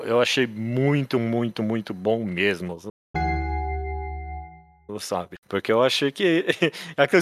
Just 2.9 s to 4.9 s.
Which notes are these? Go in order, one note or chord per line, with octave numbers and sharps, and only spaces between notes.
D2 E3 G4 F#5 G#5 C7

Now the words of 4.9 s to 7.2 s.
sabe? Porque eu achei que. É aquilo